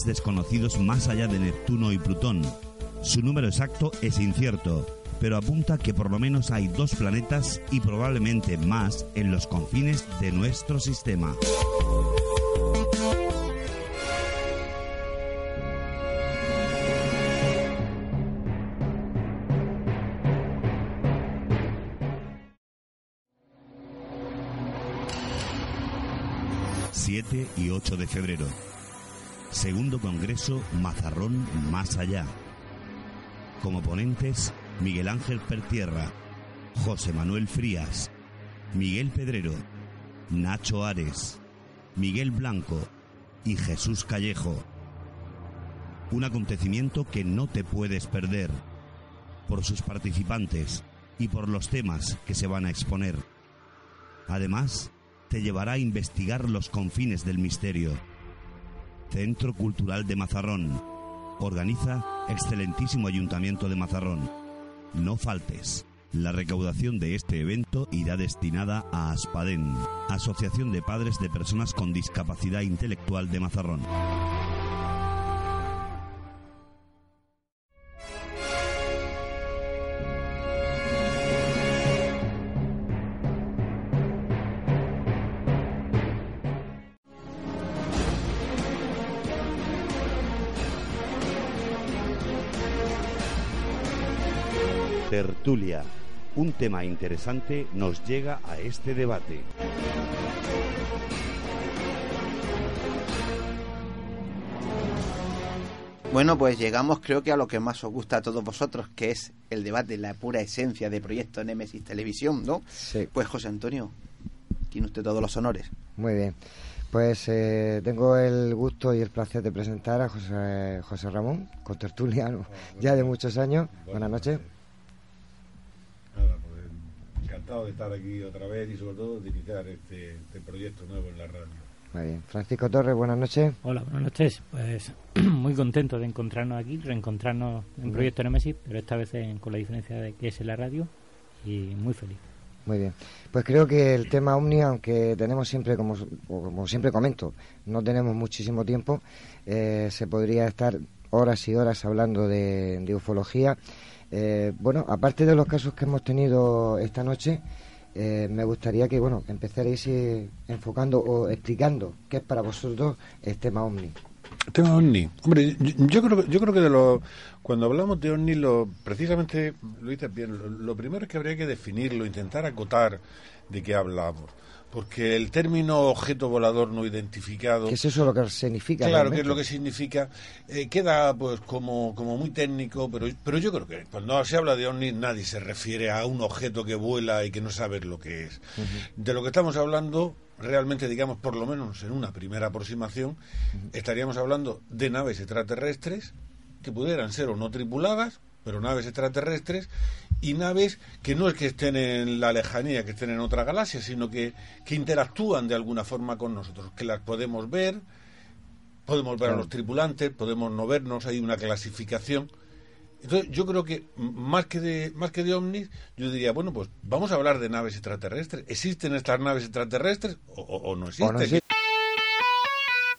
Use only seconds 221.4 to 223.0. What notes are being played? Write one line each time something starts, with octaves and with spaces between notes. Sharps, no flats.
A4
A4
B4
C#5
B4